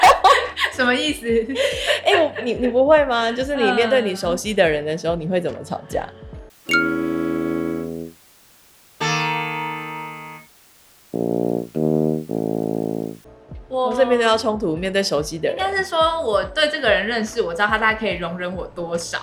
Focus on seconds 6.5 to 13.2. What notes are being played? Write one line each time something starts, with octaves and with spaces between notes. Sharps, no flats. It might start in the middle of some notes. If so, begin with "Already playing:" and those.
E2 C#4 E4 F6 C#7 F7
D#3 A#3 A4
A#1
D#2
A1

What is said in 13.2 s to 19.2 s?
我是面对到冲突，面对熟悉的人，应该是说我对这个人认识，我知道他大概可以容忍我多少。